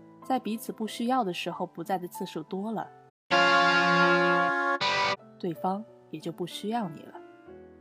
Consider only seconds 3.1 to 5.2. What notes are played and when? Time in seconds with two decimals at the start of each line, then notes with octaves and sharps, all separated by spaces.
3.31 F3 C#4 F4 C#5 F5
4.81 G3 B3